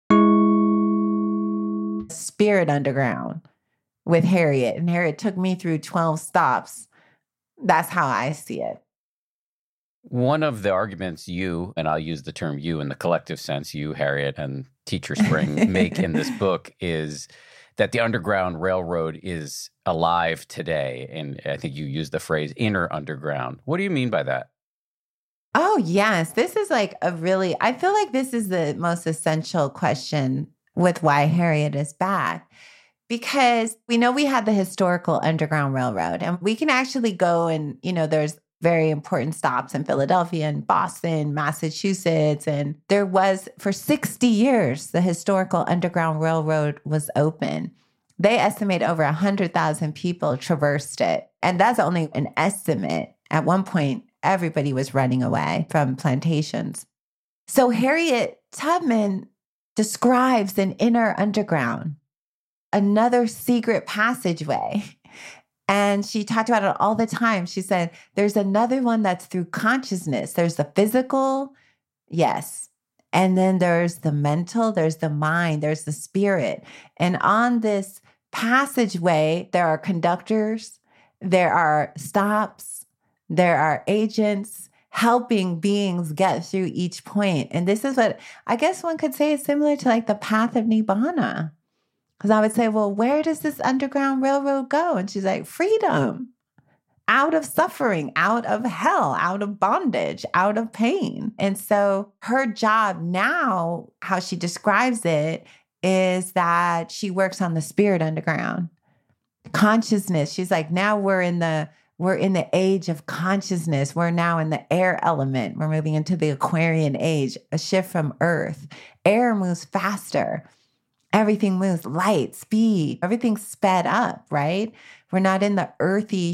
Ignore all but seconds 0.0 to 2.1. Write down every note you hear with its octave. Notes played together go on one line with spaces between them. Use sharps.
G#3 E4 C#6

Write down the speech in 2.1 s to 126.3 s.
Spirit Underground with Harriet, and Harriet took me through 12 stops. That's how I see it. One of the arguments you, and I'll use the term you in the collective sense, you, Harriet, and Teacher Spring make in this book is that the Underground Railroad is alive today. And I think you use the phrase inner underground. What do you mean by that? Oh, yes. This is like a really, I feel like this is the most essential question with why Harriet is back because we know we had the historical Underground Railroad and we can actually go and, you know, there's very important stops in Philadelphia and Boston, Massachusetts. And there was, for 60 years, the historical Underground Railroad was open. They estimate over 100,000 people traversed it. And that's only an estimate. At one point, everybody was running away from plantations. So Harriet Tubman describes an inner underground another secret passageway. And she talked about it all the time. She said, There's another one that's through consciousness. There's the physical, yes. And then there's the mental, there's the mind, there's the spirit. And on this passageway, there are conductors, there are stops, there are agents helping beings get through each point. And this is what I guess one could say is similar to like the path of Nibbana. Because I would say, Well, where does this Underground Railroad go? And she's like, Freedom, out of suffering, out of hell, out of bondage, out of pain. And so her job now, how she describes it, is that she works on the spirit underground consciousness. She's like, now we're in the we're in the age of consciousness. We're now in the air element. We're moving into the Aquarian age, a shift from earth. Air moves faster everything moves light, speed, everything's sped up, right? We're not in the earthy.